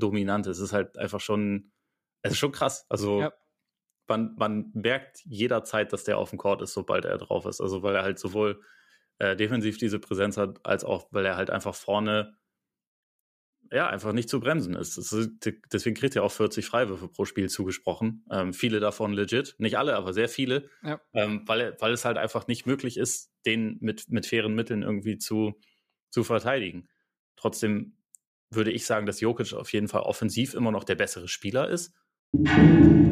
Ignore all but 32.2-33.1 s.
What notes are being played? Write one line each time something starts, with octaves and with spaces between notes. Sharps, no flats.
C#3
E3 A3 D4
C#3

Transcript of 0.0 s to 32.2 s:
dominant, es ist halt einfach schon, es ist schon krass. Also ja. man, man merkt jederzeit, dass der auf dem Court ist, sobald er drauf ist. Also weil er halt sowohl äh, defensiv diese Präsenz hat, als auch, weil er halt einfach vorne ja, einfach nicht zu bremsen ist. ist deswegen kriegt er auch 40 Freiwürfe pro Spiel zugesprochen. Ähm, viele davon legit. Nicht alle, aber sehr viele. Ja. Ähm, weil, weil es halt einfach nicht möglich ist, den mit, mit fairen Mitteln irgendwie zu, zu verteidigen. Trotzdem würde ich sagen, dass Jokic auf jeden Fall offensiv immer noch der bessere Spieler ist.